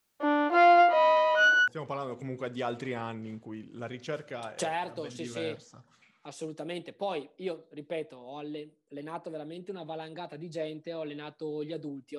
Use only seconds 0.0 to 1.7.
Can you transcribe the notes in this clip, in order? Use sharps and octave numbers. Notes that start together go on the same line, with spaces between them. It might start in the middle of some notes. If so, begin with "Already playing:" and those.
D4
F4 F5
D#5 B5
F#6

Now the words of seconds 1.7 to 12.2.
Stiamo parlando comunque di altri anni in cui la ricerca certo, è sì, diversa. Sì, assolutamente. Poi io, ripeto, ho allenato veramente una valangata di gente, ho allenato gli adulti, ho